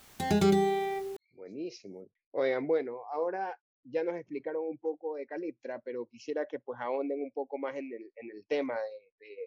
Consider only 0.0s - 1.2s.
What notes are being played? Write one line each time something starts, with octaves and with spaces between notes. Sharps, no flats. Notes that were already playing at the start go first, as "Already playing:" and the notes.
C4
G#3
G3
G4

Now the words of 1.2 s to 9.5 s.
Buenísimo. Oigan, bueno, ahora ya nos explicaron un poco de Caliptra, pero quisiera que pues ahonden un poco más en el, en el tema de,